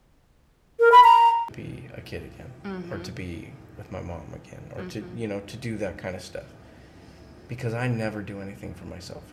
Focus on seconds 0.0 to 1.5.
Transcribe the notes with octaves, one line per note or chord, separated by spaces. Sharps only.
A#4
B5
A#5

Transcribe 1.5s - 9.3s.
be a kid again or to mm-hmm. be with my mom again or to mm-hmm. you know to do that kind of stuff because i never do anything for myself